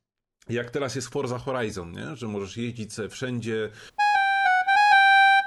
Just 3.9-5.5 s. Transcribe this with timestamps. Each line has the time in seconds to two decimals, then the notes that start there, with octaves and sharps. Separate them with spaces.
3.99 G#5
4.14 G5
4.45 F#5
4.67 G5
4.76 G#5
4.91 G5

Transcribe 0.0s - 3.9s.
Jak teraz jest Forza Horizon, nie? że możesz jeździć wszędzie,